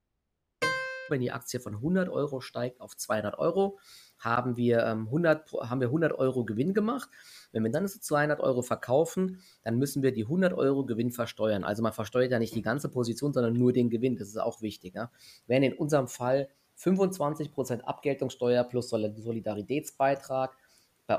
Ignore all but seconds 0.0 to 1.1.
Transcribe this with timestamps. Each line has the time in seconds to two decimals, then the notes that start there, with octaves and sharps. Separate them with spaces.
0.62 C5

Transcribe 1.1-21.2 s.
wenn die Aktie von 100 Euro steigt auf 200 Euro, haben wir, ähm, 100, haben wir 100 Euro Gewinn gemacht. Wenn wir dann zu 200 Euro verkaufen, dann müssen wir die 100 Euro Gewinn versteuern. Also man versteuert ja nicht die ganze Position, sondern nur den Gewinn. Das ist auch wichtig. Ja? Wären in unserem Fall 25% Abgeltungssteuer plus Solidaritätsbeitrag bei